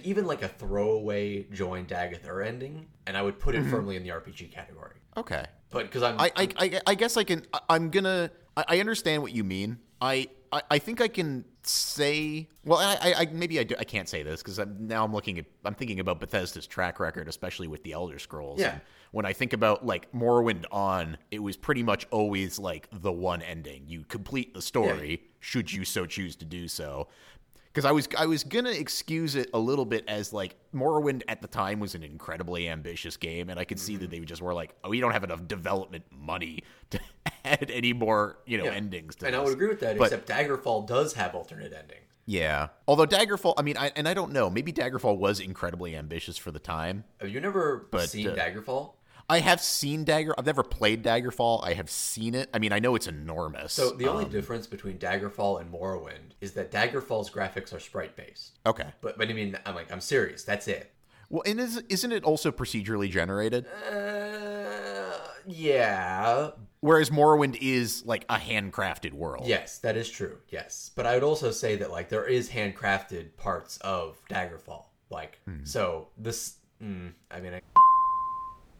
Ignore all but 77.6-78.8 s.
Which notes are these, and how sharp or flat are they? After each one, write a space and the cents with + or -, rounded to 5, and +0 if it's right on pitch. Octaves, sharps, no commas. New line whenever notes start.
C6 -5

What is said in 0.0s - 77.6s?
even like a throwaway join Dagoth Ur ending, and I would put it mm-hmm. firmly in the RPG category. Okay. But because I'm, I, I, I, I guess I can. I'm gonna. I, I understand what you mean. I, I, I think I can say. Well, I, I, maybe I, do, I can't say this because I'm, now I'm looking at. I'm thinking about Bethesda's track record, especially with the Elder Scrolls. Yeah. And when I think about like Morrowind on, it was pretty much always like the one ending. You complete the story, should you so choose to do so. Because I was I was gonna excuse it a little bit as like Morrowind at the time was an incredibly ambitious game, and I could see Mm-hmm. that they just were like, oh, we don't have enough development money to add any more you know Yeah. endings to and this. I would agree with that. But- except Daggerfall does have alternate endings. Yeah, although Daggerfall, I mean, I, and I don't know, maybe Daggerfall was incredibly ambitious for the time. Have you never But, seen uh, Daggerfall? I have seen Dagger. I've never played Daggerfall. I have seen it. I mean, I know it's enormous. So the only Um, difference between Daggerfall and Morrowind is that Daggerfall's graphics are sprite based. okay. But but I mean I'm like I'm serious. That's it. Well, and is, isn't it also procedurally generated? Uh, yeah, Whereas Morrowind is like a handcrafted world. Yes, that is true. Yes, but I would also say that like there is handcrafted parts of Daggerfall. Like so this. Mm, I mean, I